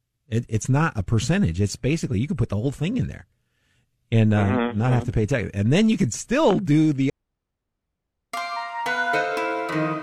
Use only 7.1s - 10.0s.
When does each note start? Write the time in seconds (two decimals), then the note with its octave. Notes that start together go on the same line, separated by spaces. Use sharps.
8.33 C5 F5 D6
8.56 A#5
8.86 B3 B4 F5
9.13 A4 C5 D#5
9.37 E4 F5
9.69 F2 D#3 D#5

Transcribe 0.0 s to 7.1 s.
it, it's not a percentage. It's basically you could put the whole thing in there. And uh, Mhm, not have to pay tax, and then you could still do the